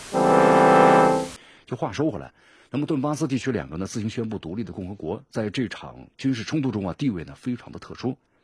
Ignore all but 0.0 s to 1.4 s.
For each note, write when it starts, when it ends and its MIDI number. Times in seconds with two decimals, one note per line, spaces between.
0.14 1.25 37
0.14 1.25 52
0.14 1.25 55
0.14 1.25 59
0.14 1.25 60
0.14 1.25 69